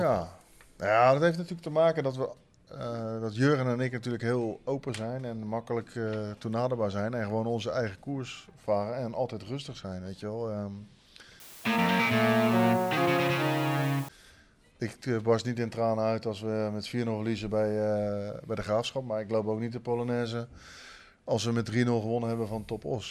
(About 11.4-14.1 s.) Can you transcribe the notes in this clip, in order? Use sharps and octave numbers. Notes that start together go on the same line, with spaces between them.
A2 A#3
F2
F#2
A#2
A#2 A3
F#3
D#3
C#3 F3
C#3
C#3
C#3
D#3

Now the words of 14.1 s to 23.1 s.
ik eh, barst niet in tranen uit als we met 4-0 verliezen bij, bij de Graafschap. Maar ik loop ook niet de Polonaise als we met 3-0 gewonnen hebben van Top Os.